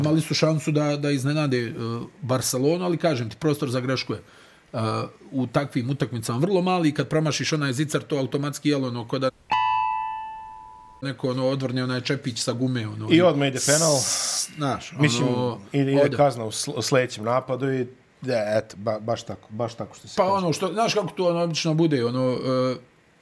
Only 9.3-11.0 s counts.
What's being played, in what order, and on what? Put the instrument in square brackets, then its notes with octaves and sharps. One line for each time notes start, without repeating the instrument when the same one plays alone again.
[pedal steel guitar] A5 B5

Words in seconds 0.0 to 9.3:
Imali su šansu da, da iznenade e, Barcelonu, ali kažem ti, prostor za grešku je e, u takvim utakmicama vrlo mali kad promašiš onaj zicar, to automatski jelo ono, ko da